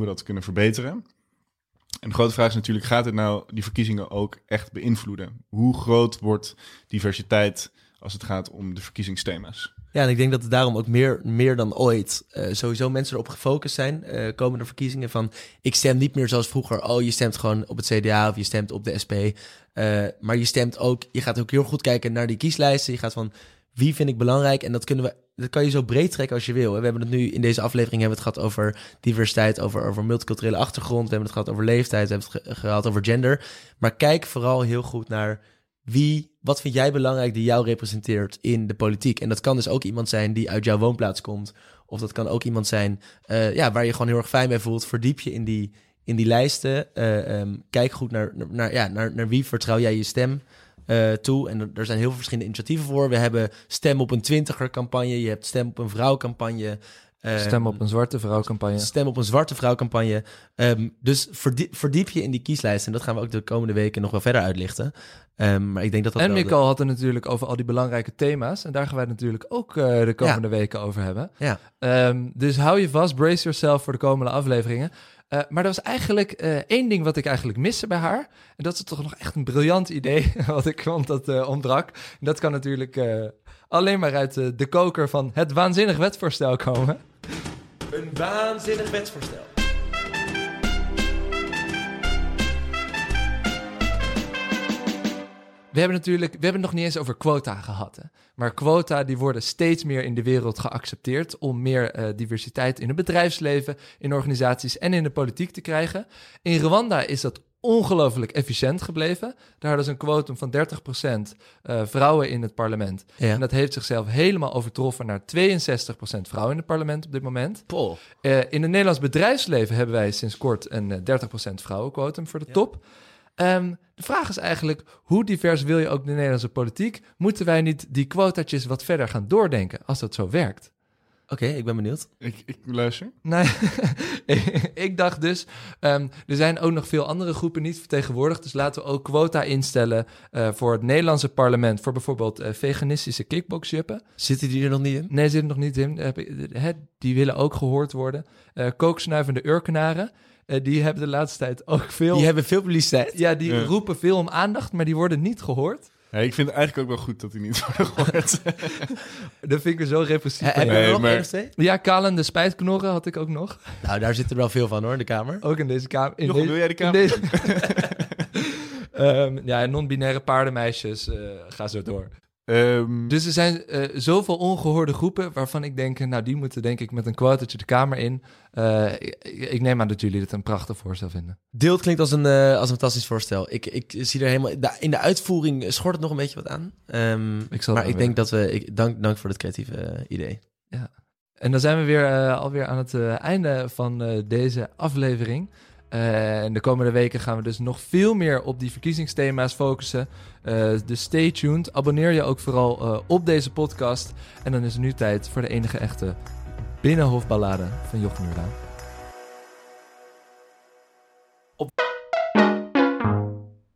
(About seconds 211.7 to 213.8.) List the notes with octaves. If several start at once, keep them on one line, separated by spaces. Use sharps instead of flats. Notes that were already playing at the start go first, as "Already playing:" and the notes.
B4 D#5 A#5
E5 F5
G#3 D4 F#4 A#4 D#5
C#4 F4 B4
G#2 A#3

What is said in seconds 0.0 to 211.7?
we dat kunnen verbeteren. En de grote vraag is natuurlijk, gaat het nou die verkiezingen ook echt beïnvloeden? Hoe groot wordt diversiteit als het gaat om de verkiezingsthema's? Ja, en ik denk dat daarom ook meer, meer dan ooit eh, sowieso mensen erop gefocust zijn eh, komende verkiezingen. Van ik stem niet meer zoals vroeger. Oh, je stemt gewoon op het CDA of je stemt op de SP. Eh, maar je stemt ook, je gaat ook heel goed kijken naar die kieslijsten. Je gaat van wie vind ik belangrijk. En dat kunnen we dat kan je zo breed trekken als je wil. We hebben het nu in deze aflevering hebben we het gehad over diversiteit, over, over multiculturele achtergrond. We hebben het gehad over leeftijd, we hebben het ge- gehad over gender. Maar kijk vooral heel goed naar wie, wat vind jij belangrijk die jou representeert in de politiek? En dat kan dus ook iemand zijn die uit jouw woonplaats komt. Of dat kan ook iemand zijn eh, ja, waar je gewoon heel erg fijn bij voelt. Verdiep je in die, in die lijsten. Eh, ehm, kijk goed naar, naar, ja, naar, naar wie vertrouw jij je stem eh, toe. En er zijn heel veel verschillende initiatieven voor. We hebben stem op een twintiger campagne. Je hebt stem op een vrouw campagne. Ehm, Stem op een zwarte vrouw campagne. Stem op een zwarte vrouw campagne. Ehm, dus verdiep, verdiep je in die kieslijst. En dat gaan we ook de komende weken nog wel verder uitlichten. Ehm, maar ik denk dat dat En de- Mikkel had het natuurlijk over al die belangrijke thema's. En daar gaan wij het natuurlijk ook eh, de komende weken over hebben. Ja. Ehm, dus hou je vast, brace yourself voor de komende afleveringen. Eh, maar er was eigenlijk eh, één ding wat ik eigenlijk miste bij haar. En dat is toch nog echt een briljant idee, wat ik vond dat ontbrak. En dat kan natuurlijk alleen maar uit de koker van het waanzinnig wetsvoorstel komen. Een waanzinnig wetsvoorstel. We hebben natuurlijk, we hebben het nog niet eens over quota gehad. Hè? Maar quota die worden steeds meer in de wereld geaccepteerd om meer eh, diversiteit in het bedrijfsleven, in organisaties en in de politiek te krijgen. In Rwanda is dat ongelooflijk efficiënt gebleven. Daar hadden ze een quotum van 30% eh, vrouwen in het parlement. Ja. En dat heeft zichzelf helemaal overtroffen naar 62% vrouwen in het parlement op dit moment. Eh, in het Nederlands bedrijfsleven hebben wij sinds kort een eh, 30% vrouwenquotum voor de top. Ehm, de vraag is eigenlijk, hoe divers wil je ook de Nederlandse politiek? Moeten wij niet die quotaatjes wat verder gaan doordenken, als dat zo werkt? Oké, ik ben benieuwd. Ik, ik luister. Nee, ik dacht dus, ehm, er zijn ook nog veel andere groepen niet vertegenwoordigd. Dus laten we ook quota instellen eh, voor het Nederlandse parlement. Voor bijvoorbeeld eh, veganistische kickboxjuppen. Zitten die er nog niet in? Nee, zitten er nog niet in. Die willen ook gehoord worden. Eh kooksnuivende urkenaren. eh, die hebben de laatste tijd ook veel... Die hebben veel publiciteit. Ja, die Ja. roepen veel om aandacht, maar die worden niet gehoord. Ja, ik vind het eigenlijk ook wel goed dat hij niet wordt. Dat vind ik er zo repressief. Heb je Nee, er nog maar-? Ja, kalende spijtknorren had ik ook nog. Nou, daar zitten er wel veel van hoor, in de Kamer. Ook in deze kamer. In Jochem, deze- wil jij de in kamer? deze- Ehm, ja, non-binaire paardenmeisjes, eh, ga zo door. Ehm, Dus er zijn eh, zoveel ongehoorde groepen waarvan ik denk, nou die moeten denk ik met een quotaatje de kamer in. Eh, ik, ik neem aan dat jullie dit een prachtig voorstel vinden. Deelt klinkt als een, eh, als een fantastisch voorstel. Ik, ik zie er helemaal... da- In de uitvoering schort het nog een beetje wat aan. Ehm, Ik zal maar ik denk dat we... Ik, dank, dank voor het creatieve idee. En dan zijn we weer uh, alweer aan het uh, einde van uh, deze aflevering. Uh, en de komende weken gaan we dus nog veel meer op die verkiezingsthema's focussen. Uh, dus stay tuned. Abonneer je ook vooral uh, op deze podcast. En dan is het nu tijd voor de enige echte Binnenhofballade van Jochem. Op